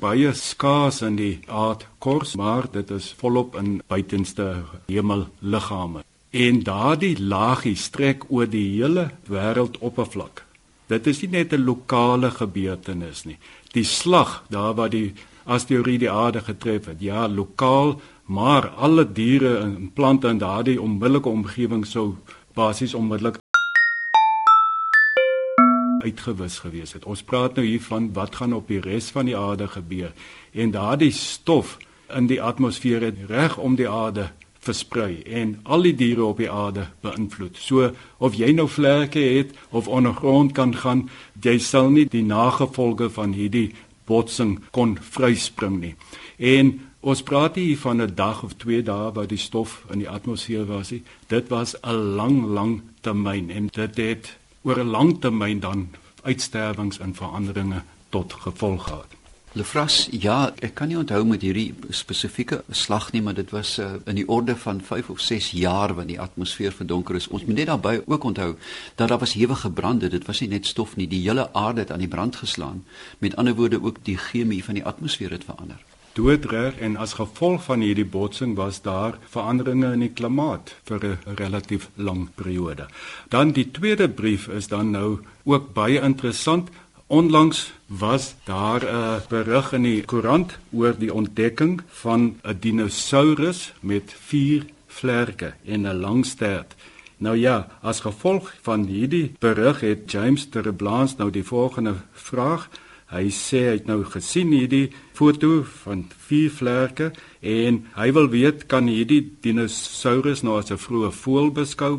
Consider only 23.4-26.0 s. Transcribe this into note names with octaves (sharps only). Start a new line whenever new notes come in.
F6
A#6
A5
E6
A6
C5
B3